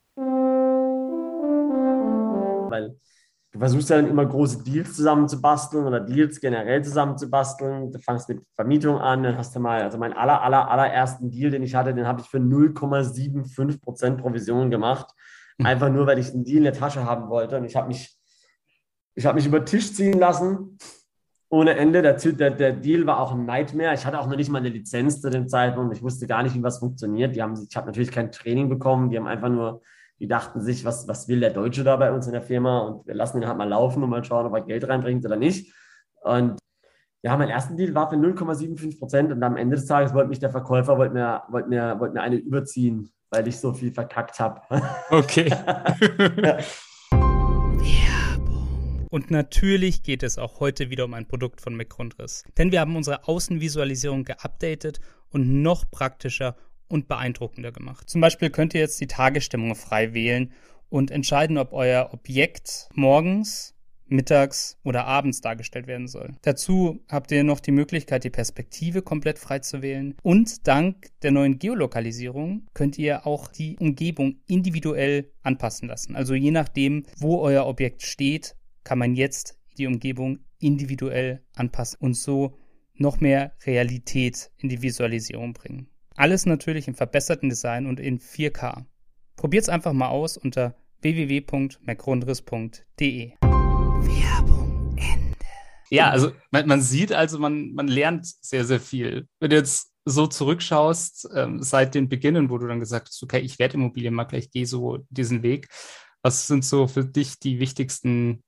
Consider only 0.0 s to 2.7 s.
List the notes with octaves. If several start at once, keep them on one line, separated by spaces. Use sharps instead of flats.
C4
E4
D4
C4
A3
G3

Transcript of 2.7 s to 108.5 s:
weil du versuchst ja dann immer große Deals zusammenzubasteln oder Deals generell zusammenzubasteln. Du fangst mit Vermietung an, dann hast du mal, also meinen aller, aller, allerersten Deal, den ich hatte, den habe ich für 0,75 Prozent Provision gemacht. Mhm. Einfach nur, weil ich einen Deal in der Tasche haben wollte. Und ich habe mich, ich habe mich über den Tisch ziehen lassen. Ohne Ende. Der, der, der Deal war auch ein Nightmare. Ich hatte auch noch nicht mal eine Lizenz zu dem Zeitpunkt. Ich wusste gar nicht, wie was funktioniert. Die haben, ich habe natürlich kein Training bekommen. Die haben einfach nur die dachten sich, was, was will der Deutsche da bei uns in der Firma und wir lassen ihn halt mal laufen und mal schauen, ob er Geld reinbringt oder nicht. Und ja, mein erster Deal war für 0,75 Prozent und am Ende des Tages wollte mich der Verkäufer wollte mir, wollte mir, wollte mir eine überziehen, weil ich so viel verkackt habe. Okay. ja. Und natürlich geht es auch heute wieder um ein Produkt von McGrundriss. Denn wir haben unsere Außenvisualisierung geupdatet und noch praktischer und beeindruckender gemacht. Zum Beispiel könnt ihr jetzt die Tagesstimmung frei wählen und entscheiden, ob euer Objekt morgens, mittags oder abends dargestellt werden soll. Dazu habt ihr noch die Möglichkeit, die Perspektive komplett frei zu wählen. Und dank der neuen Geolokalisierung könnt ihr auch die Umgebung individuell anpassen lassen. Also je nachdem, wo euer Objekt steht, kann man jetzt die Umgebung individuell anpassen und so noch mehr Realität in die Visualisierung bringen. Alles natürlich im verbesserten Design und in 4K. Probiert's einfach mal aus unter www.macgrundriss.de. Werbung Ende. Ja, also man, man, sieht also, man, man lernt sehr, sehr viel. Wenn du jetzt so zurückschaust, ähm, seit den Beginnen, wo du dann gesagt hast, okay, ich werde Immobilienmakler, ich gehe so diesen Weg. Was sind so für dich die wichtigsten,